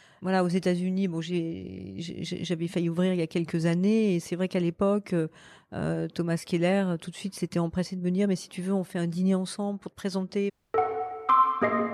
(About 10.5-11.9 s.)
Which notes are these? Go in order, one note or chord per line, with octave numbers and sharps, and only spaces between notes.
A4 F#5
C6 D6 E6
A#3 G#4 D#5 C7